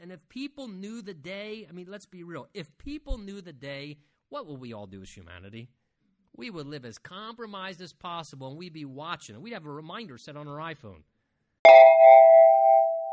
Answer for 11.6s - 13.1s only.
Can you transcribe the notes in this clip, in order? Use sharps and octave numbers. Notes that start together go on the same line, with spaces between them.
E5 G5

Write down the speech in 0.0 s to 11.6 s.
And if people knew the day, I mean, let's be real. If people knew the day, what would we all do as humanity? We would live as compromised as possible and we'd be watching. And we'd have a reminder set on our iPhone